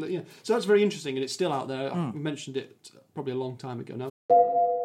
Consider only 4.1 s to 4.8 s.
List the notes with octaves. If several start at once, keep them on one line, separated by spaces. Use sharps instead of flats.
B4 F5